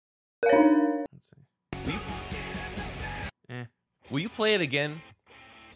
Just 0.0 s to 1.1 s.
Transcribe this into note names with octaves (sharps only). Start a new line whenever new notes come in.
D4 D#4 A#4 C#5 F5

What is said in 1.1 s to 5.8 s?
Let's see. Will you, Eh, will you play it again?